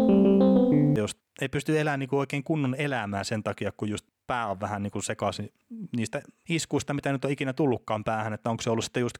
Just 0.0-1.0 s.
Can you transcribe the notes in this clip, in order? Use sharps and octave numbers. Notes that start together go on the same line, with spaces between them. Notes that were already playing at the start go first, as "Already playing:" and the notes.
Already playing: A3 C4
G3
G3
C4
B3
D3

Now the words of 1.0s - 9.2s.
jos ei pysty elämään niin kuin oikein kunnon elämää sen takia, kun just pää on vähän niin kuin sekaisin niistä iskuista, mitä nyt on ikinä tullutkaan päähän, että onko se ollut sitten just